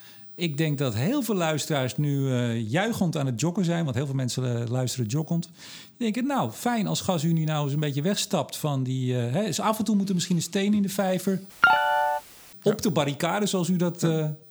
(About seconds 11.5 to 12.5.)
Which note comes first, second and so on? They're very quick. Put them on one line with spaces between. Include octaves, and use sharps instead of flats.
F6 F#5 A5 D5 F#6